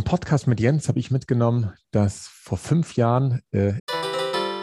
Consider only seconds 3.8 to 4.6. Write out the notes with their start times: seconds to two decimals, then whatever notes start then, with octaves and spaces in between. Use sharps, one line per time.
3.88 E3 B4 D5
4.03 G4 B4
4.13 C4
4.19 G4 B4
4.33 G3 F4 A4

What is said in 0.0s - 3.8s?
Podcast mit Jens habe ich mitgenommen, dass vor fünf Jahren äh,